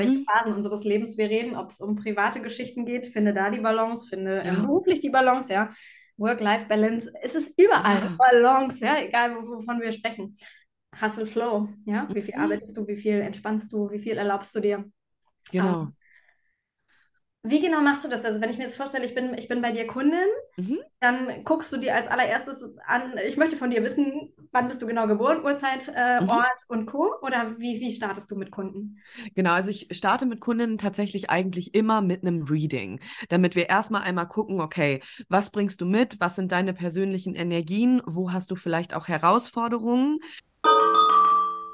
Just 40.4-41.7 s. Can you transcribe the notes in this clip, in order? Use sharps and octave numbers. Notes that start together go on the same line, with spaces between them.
E4 A4 C#5 D#6
D6
D#6
D6
D6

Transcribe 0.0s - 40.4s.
welche Phasen unseres Lebens wir reden, ob es um private Geschichten geht, finde da die Balance, finde ja. ähm, beruflich die Balance, ja. Work-Life-Balance, es ist überall ja. Balance, ja, egal wovon wir sprechen. Hustle Flow, ja. Wie viel mhm. arbeitest du, wie viel entspannst du, wie viel erlaubst du dir? Genau. Um, wie genau machst du das? Also wenn ich mir jetzt vorstelle, ich bin, ich bin bei dir Kundin, mhm. dann guckst du dir als allererstes an, ich möchte von dir wissen, wann bist du genau geboren, Uhrzeit, äh, mhm. Ort und Co. Oder wie, wie startest du mit Kunden? Genau, also ich starte mit Kundinnen tatsächlich eigentlich immer mit einem Reading, damit wir erstmal einmal gucken, okay, was bringst du mit, was sind deine persönlichen Energien, wo hast du vielleicht auch Herausforderungen?